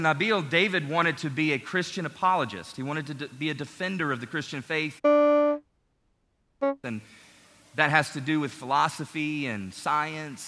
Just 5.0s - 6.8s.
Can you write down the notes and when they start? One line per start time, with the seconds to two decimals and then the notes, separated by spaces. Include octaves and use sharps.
5.05 D4
6.62 C#4